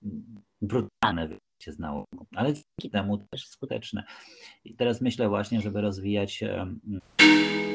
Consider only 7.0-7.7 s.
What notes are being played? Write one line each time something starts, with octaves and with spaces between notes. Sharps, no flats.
E3 G#3 B3 D#4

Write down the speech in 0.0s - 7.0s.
brutalne wyjście z nauką, ale dzięki temu też skuteczne. I teraz myślę właśnie, żeby rozwijać